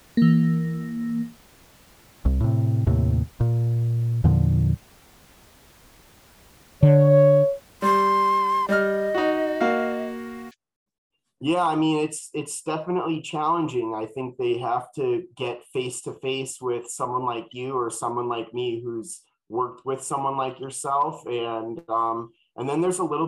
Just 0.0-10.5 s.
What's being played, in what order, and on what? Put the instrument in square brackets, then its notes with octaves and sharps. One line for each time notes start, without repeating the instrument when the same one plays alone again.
[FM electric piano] E3 A#3
[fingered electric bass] C2
A2 C3
D#2 A2 C3
A#2
E2 A#2 D3 F3
[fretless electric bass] D3 [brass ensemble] C#5
[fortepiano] G3 [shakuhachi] C6
[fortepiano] G3 F6 [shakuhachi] D#5
[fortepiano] D#4 F#4
A#3 F#4 F5